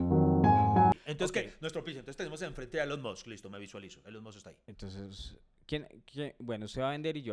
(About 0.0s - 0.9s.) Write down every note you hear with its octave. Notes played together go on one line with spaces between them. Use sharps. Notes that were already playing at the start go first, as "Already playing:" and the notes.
Already playing: F2
D#3 F#3
G#2 G#5
F#3 G#5